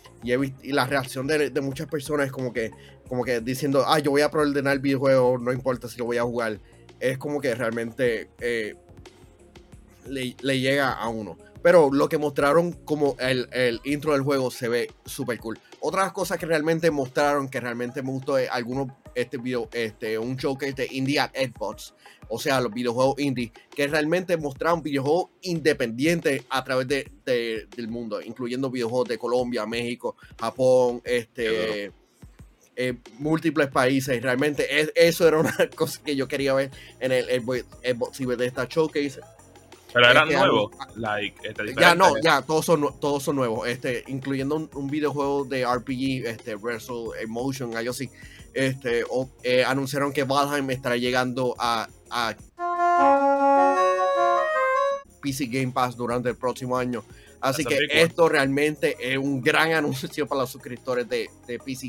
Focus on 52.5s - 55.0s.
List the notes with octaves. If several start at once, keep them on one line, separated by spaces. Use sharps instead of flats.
F4
F4
C#4
C#4
C#4
F#4
C#5
C#5
F4
D#5
C5
C#5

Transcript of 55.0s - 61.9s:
PC Game Pass durante el próximo año. Así That's que esto realmente es un gran anuncio para los suscriptores de, de PC